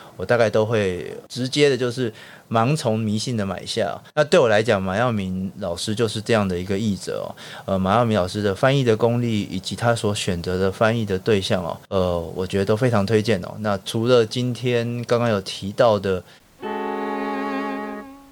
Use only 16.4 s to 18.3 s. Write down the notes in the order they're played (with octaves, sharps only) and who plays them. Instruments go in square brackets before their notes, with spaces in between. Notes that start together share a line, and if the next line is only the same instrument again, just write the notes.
[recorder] G#3 [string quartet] C#4 [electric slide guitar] F#4 A4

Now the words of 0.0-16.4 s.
我大概都会直接的就是盲从迷信的买下。那对我来讲，马耀明老师就是这样的一个译者哦。呃，马耀明老师的翻译的功力以及他所选择的翻译的。对象哦，呃，我觉得都非常推荐哦。那除了今天刚刚有提到的